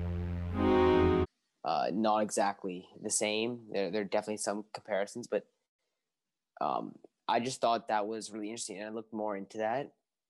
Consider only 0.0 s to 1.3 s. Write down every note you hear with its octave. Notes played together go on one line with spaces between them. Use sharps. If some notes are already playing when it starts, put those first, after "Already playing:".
Already playing: F2
E2 G#3 C4 D#4 F#4
F2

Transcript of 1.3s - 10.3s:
uh, not exactly the same. There, there are definitely some comparisons, but um, I just thought that was really interesting, and I looked more into that.